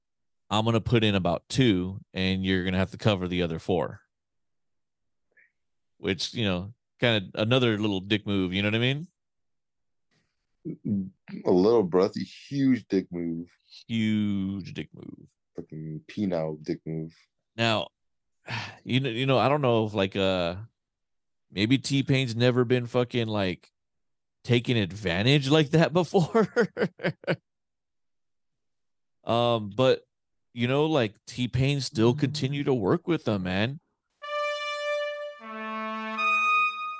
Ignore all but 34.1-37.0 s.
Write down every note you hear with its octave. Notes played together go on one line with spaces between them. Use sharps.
D5
A3
D#6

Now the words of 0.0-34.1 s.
I'm gonna put in about two, and you're gonna have to cover the other four. Which, you know, kind of another little dick move, you know what I mean? A little a huge dick move. Huge dick move. Fucking penile dick move. Now, you know, you know, I don't know if like uh maybe T Pain's never been fucking like taken advantage like that before. um, but you know, like T Pain still continued to work with them, man.